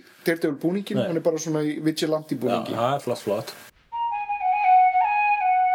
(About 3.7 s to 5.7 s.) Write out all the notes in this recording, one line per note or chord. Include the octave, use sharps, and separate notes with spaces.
A#5
G#5
G#5
F#5
G#5
F#5
F#5
A#5
G#5
G#5
F#5